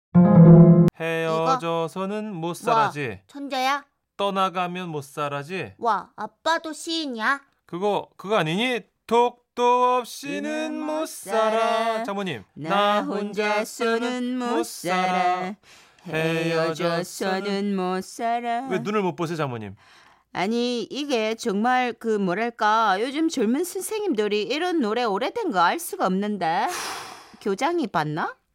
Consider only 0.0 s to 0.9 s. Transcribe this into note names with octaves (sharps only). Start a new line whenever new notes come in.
F3
G#3
E3
F4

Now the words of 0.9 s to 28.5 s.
헤어져서는 못 살아지. 천재야? 떠나가면 못 살아지. 와, 아빠도 시인이야? 그거 그거 아니니? 독도 없이는 못 살아. 장모님. 나 혼자서는 못 살아. 헤어져서는 못 살아. 왜 눈을 못 보세요, 장모님? 아니 이게 정말 그 뭐랄까 요즘 젊은 선생님들이 이런 노래 오래된 거 알 수가 없는데 교장이 봤나?